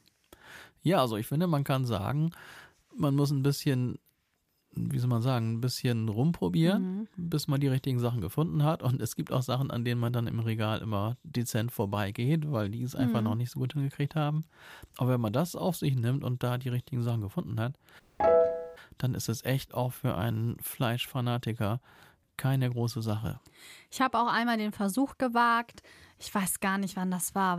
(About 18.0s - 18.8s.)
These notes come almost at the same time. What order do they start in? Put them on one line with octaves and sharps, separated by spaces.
G#5 E5 B4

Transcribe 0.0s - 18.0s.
Ja, also ich finde, man kann sagen, man muss ein bisschen wie soll man sagen, ein bisschen rumprobieren, mhm. bis man die richtigen Sachen gefunden hat. Und es gibt auch Sachen, an denen man dann im Regal immer dezent vorbeigeht, weil die es einfach mhm. noch nicht so gut hingekriegt haben. Aber wenn man das auf sich nimmt und da die richtigen Sachen gefunden hat,